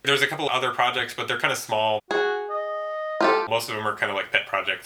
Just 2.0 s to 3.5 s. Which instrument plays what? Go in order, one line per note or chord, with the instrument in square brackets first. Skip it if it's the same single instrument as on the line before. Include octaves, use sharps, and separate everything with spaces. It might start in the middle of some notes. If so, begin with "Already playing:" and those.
[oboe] F#4 [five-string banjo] G#4
[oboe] D#5
[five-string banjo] F4 G4 A4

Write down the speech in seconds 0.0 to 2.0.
There's a couple other projects, but they're kind of small.